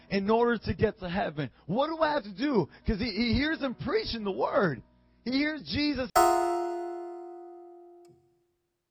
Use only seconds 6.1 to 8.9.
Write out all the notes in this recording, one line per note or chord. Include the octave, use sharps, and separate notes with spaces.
F4 G#4 E5 F#5 A#5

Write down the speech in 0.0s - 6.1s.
in order to get to heaven? What do I have to do? Because he, he hears him preaching the word. He hears Jesus,